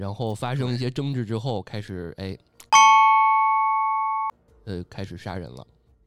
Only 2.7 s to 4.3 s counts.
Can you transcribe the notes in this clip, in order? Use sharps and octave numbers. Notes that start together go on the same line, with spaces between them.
A5 C#6 C#7